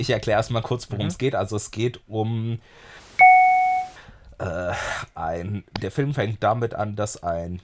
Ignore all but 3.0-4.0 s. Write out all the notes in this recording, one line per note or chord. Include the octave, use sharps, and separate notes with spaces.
F#5 C#7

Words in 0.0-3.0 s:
ich erkläre erstmal kurz, worum mhm. es geht. Also es geht um